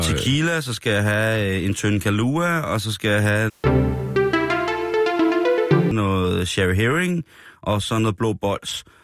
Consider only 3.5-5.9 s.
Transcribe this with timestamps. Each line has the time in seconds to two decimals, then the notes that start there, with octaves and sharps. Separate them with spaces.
3.64 D2 C3 G3 A4
4.16 G4
4.33 E4
4.50 F4
4.68 A4
4.94 A4
5.06 F4
5.19 E4
5.32 F4
5.45 B4
5.58 A4
5.71 D3 F3 G4